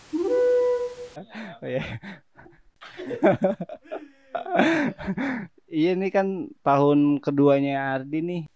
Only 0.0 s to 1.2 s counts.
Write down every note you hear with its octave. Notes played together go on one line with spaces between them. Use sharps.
D#4
F4
G4
B4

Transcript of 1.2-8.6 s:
Iya. Iya nih kan tahun keduanya Ardi nih.